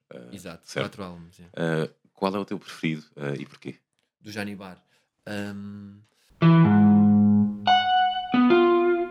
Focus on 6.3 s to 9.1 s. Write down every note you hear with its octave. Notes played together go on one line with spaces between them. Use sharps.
E3
G#2
F#5
B3
F4